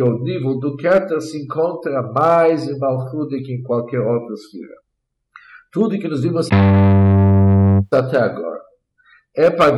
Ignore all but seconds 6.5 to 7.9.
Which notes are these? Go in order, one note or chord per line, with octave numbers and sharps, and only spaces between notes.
G2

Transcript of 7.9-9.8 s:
até agora é para